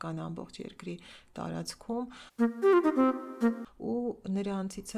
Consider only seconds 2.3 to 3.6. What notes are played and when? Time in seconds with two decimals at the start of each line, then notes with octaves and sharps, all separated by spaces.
2.39 A#3
2.63 G4
2.73 F4
2.84 D#4
2.96 C4
3.41 A#3